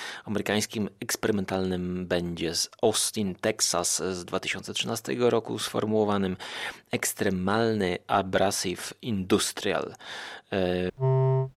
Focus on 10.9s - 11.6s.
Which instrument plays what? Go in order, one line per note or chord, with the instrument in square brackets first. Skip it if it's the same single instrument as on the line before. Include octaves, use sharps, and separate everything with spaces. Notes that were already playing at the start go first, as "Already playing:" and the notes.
[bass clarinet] C3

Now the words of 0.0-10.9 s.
amerykańskim eksperymentalnym będzie z Austin, Texas z 2013 roku sformułowanym ekstremalny abrasive industrial.